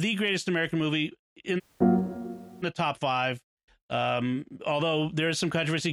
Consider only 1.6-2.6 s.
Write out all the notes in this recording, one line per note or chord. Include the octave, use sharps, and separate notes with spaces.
F#3 A#3 F4